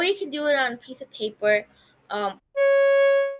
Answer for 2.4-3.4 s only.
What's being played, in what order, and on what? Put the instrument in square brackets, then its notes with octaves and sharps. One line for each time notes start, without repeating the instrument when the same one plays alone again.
[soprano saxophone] C#5